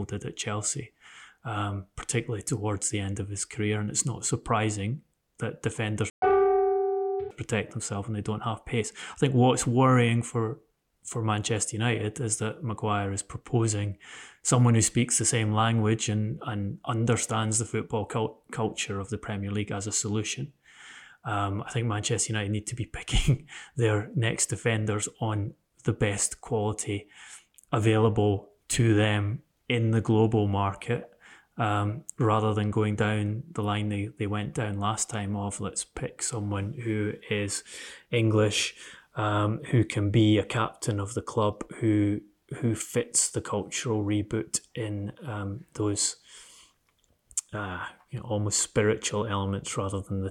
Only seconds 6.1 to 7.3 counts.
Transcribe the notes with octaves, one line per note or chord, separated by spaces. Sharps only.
G4 G#4 F#5